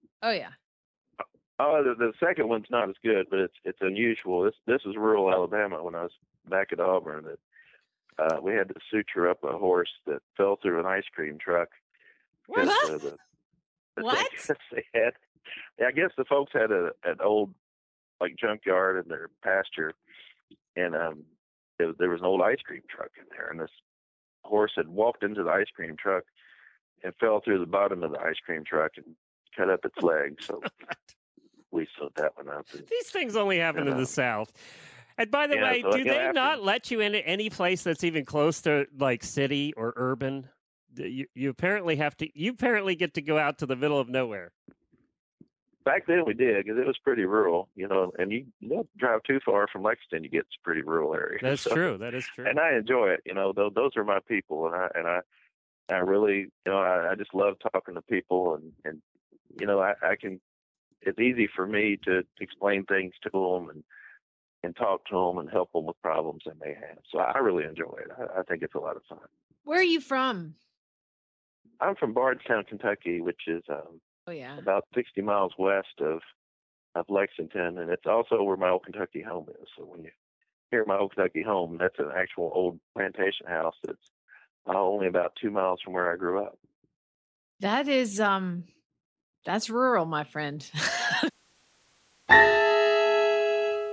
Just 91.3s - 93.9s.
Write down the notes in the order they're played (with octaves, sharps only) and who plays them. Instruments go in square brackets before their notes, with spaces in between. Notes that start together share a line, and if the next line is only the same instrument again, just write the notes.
[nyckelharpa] G#4 E5 [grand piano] A5 A6 A#6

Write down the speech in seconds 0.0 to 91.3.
Oh yeah. Oh, the, the second one's not as good, but it's it's unusual. This this is rural Alabama when I was back at Auburn. That uh, we had to suture up a horse that fell through an ice cream truck. What? Uh, the- What? they had, I guess the folks had a an old like junkyard in their pasture, and um, there, there was an old ice cream truck in there, and this horse had walked into the ice cream truck and fell through the bottom of the ice cream truck and cut up its leg. So we sewed that one up. And, These things only happen in Yeah. the South. And by the Yeah, way, so, do they not let you into any place that's even close to like city or urban? You, you apparently have to. You apparently get to go out to the middle of nowhere. back then we did because it was pretty rural, you know, and you, you don't drive too far from Lexington, you get to pretty rural area. That's So- true. That is true. and I enjoy it. You know, those those are my people, and I and I I really, you know, I, I just love talking to people, and and you know, I, I can. It's easy for me to explain things to them and and talk to them and help them with problems they may have. So I really enjoy it. I, I think it's a lot of fun. Where are you from? I'm from Bardstown, Kentucky, which is um, Oh yeah. about 60 miles west of of Lexington, and it's also where my old Kentucky home is. So when you hear my old Kentucky home, that's an actual old plantation house that's uh, only about two miles from where I grew up. That is um that's rural, my friend.